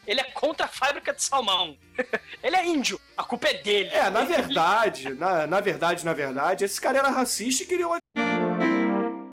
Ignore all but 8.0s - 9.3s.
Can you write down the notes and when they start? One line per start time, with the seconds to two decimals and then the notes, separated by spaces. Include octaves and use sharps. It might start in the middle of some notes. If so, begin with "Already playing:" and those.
8.16 F3 A3 A#3 D4
8.60 G3 A#3 C4 E4